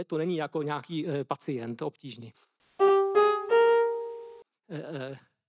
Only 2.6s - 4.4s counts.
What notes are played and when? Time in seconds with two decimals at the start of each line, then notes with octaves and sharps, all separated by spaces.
2.80 G4
3.15 G#4
3.50 A#4